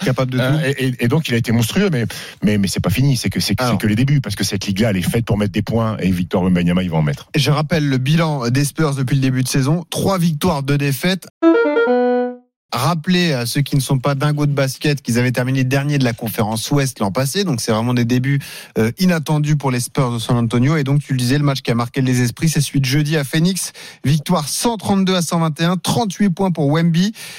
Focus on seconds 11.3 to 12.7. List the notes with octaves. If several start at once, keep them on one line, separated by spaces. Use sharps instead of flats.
E4
A#4
D4
A#4
B3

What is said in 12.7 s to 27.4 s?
Rappelez à ceux qui ne sont pas dingos de basket qu'ils avaient terminé dernier de la conférence Ouest l'an passé. Donc c'est vraiment des débuts euh, inattendus pour les Spurs de San Antonio. Et donc tu le disais, le match qui a marqué les esprits, c'est celui de jeudi à Phoenix. Victoire 132 à 121, 38 points pour Wemby.